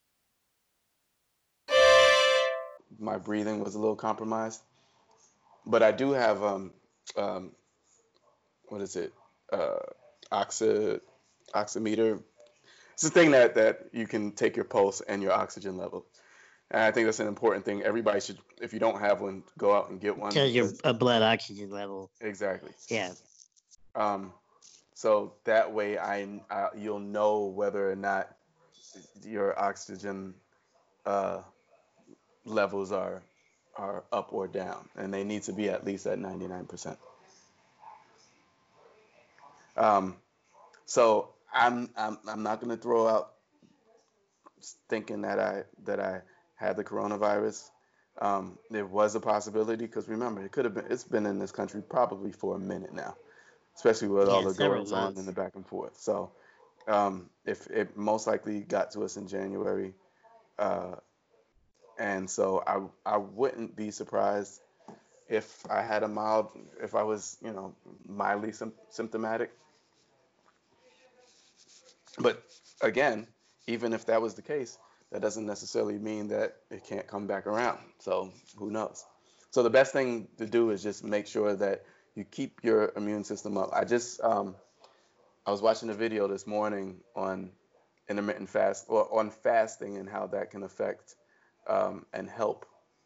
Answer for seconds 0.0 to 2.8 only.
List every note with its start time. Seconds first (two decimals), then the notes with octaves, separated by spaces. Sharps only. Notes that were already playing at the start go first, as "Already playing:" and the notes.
1.73 C5 D5 E5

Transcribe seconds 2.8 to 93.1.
my breathing was a little compromised, but I do have um, um, what is it? Uh, oxy, oximeter. It's a thing that that you can take your pulse and your oxygen level. And I think that's an important thing. Everybody should, if you don't have one, go out and get one. Tells your because- uh, blood oxygen level. exactly. Yeah. Um, so that way, I, I you'll know whether or not your oxygen uh, levels are are up or down, and they need to be at least at ninety nine percent. Um, so I'm I'm I'm not going to throw out thinking that I that I had the coronavirus. Um, there was a possibility because remember, it could have been. It's been in this country probably for a minute now, especially with all the goings on and the back and forth. So, um, if it most likely got to us in January, uh, and so I I wouldn't be surprised if I had a mild, if I was you know mildly sym- symptomatic. But again, even if that was the case, that doesn't necessarily mean that it can't come back around. So who knows? So the best thing to do is just make sure that you keep your immune system up. I just um, I was watching a video this morning on intermittent fast or on fasting and how that can affect um, and help